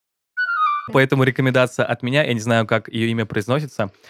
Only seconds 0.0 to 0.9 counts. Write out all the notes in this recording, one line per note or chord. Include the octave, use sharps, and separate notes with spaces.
F#6
F6
D#6
D6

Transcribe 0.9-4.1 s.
поэтому рекомендация от меня. Я не знаю, как ее имя произносится.